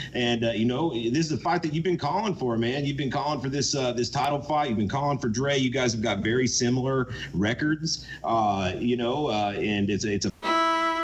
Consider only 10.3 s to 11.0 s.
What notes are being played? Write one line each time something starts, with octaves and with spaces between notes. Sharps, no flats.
E4